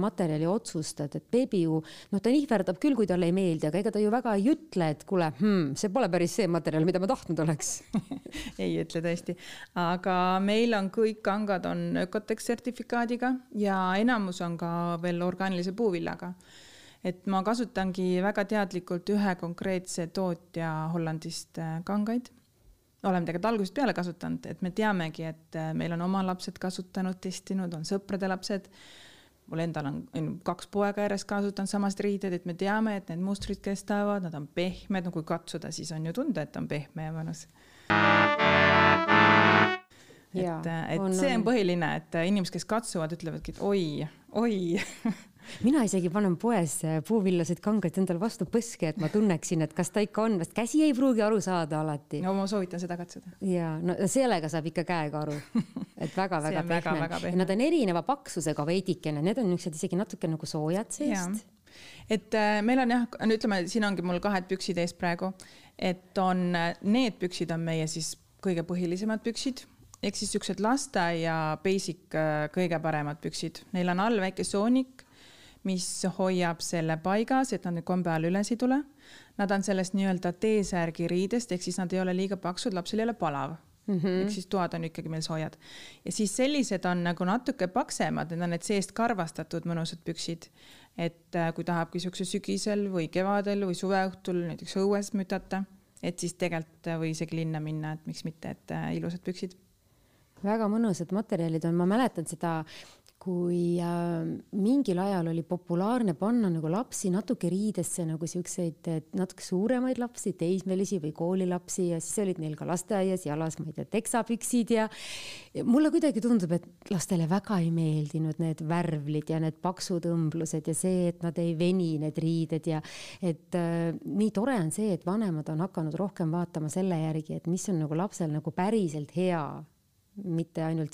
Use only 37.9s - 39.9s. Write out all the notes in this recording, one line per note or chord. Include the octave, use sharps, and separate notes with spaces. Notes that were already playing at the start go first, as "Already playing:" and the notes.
Already playing: G#2 E3 G#3
D4
F#2 D3 A3 D4
E4
G#2 E3 A3 D4
F#4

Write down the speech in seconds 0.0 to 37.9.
materjali otsustad, et beebi ju noh, ta ihverdab küll, kui talle ei meeldi, aga ega ta ju väga ei ütle, et kuule hmm,, see pole päris see materjal, mida ma tahtnud oleks. Ei ütle tõesti, aga meil on kõik kangad on Ökotex sertifikaadiga ja enamus on ka veel orgaanilise puuvillaga. Et ma kasutangi väga teadlikult ühe konkreetse tootja Hollandist äh, kangaid oleme tegelikult algusest peale kasutanud, et me teamegi, et äh, meil on oma lapsed kasutanud, testinud, on sõprade lapsed. mul endal on, kaks poega järjest kasutanud samast riided, et me teame, et need mustrid kestavad, nad on pehmed, no kui katsuda, siis on ju tunda, et on pehme ja mõnus.